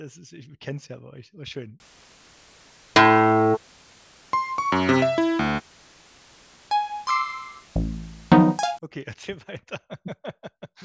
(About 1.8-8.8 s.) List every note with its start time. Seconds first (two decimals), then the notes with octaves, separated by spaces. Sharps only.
2.96 A2
4.33 C6
4.58 C#6
4.72 F#2
4.89 C3
5.02 E5
5.18 E4
5.39 D2
6.71 G#5
7.07 C6 D6 E6 C7
7.76 A1
8.32 D#3 F3 F#3 B3 D#4
8.59 F5 G#5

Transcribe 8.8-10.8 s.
Okay, erzähl weiter.